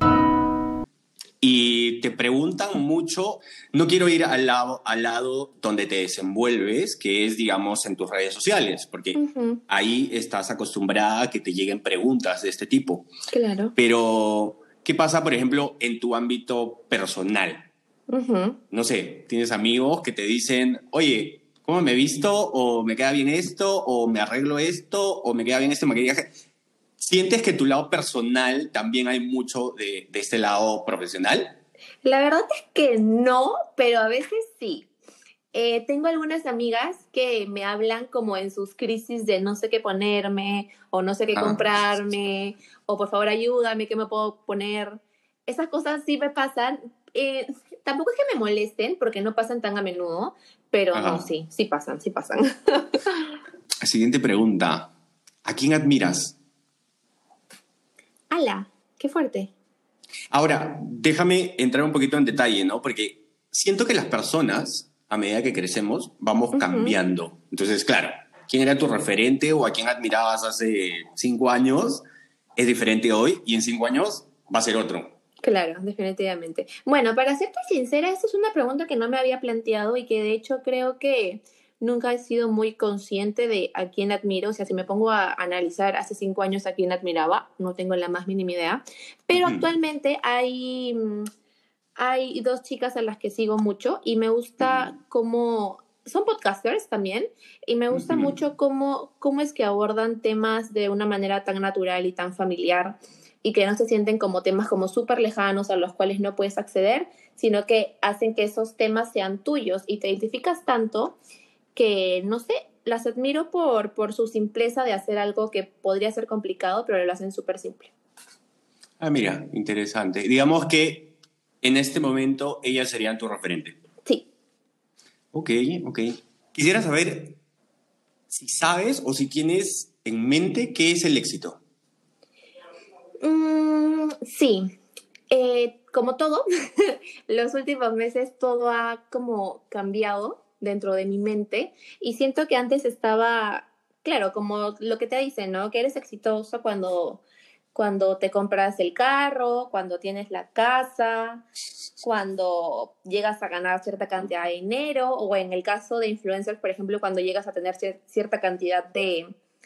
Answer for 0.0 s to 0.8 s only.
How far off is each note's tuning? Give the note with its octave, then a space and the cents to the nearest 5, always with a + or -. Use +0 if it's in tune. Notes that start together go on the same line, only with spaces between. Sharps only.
B3 +0 D#4 +5 E6 +0